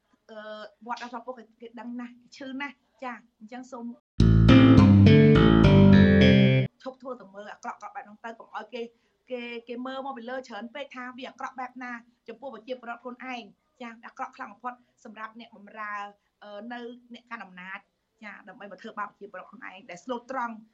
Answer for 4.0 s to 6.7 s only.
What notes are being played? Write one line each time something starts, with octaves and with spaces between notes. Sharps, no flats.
A1
A1 C4
G2
D3 A3
A1
G1 G3
F2
C3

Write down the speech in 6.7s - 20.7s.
ឈប់ធ្វើទៅមើលអាក្រក់ក្រក់បែបហ្នឹងទៅកុំឲ្យគេគេគេមើលមកពីលើច្រើនពេកថាវាអាក្រក់បែបណាចំពោះប្រជាពលរដ្ឋខ្លួនឯងចាអាក្រក់ខ្លាំងបំផុតសម្រាប់អ្នកបម្រើនៅអ្នកកាន់អំណាចចាដើម្បីមកធ្វើបាបប្រជាពលរដ្ឋខ្លួនឯងដែលស្លូតត្រង់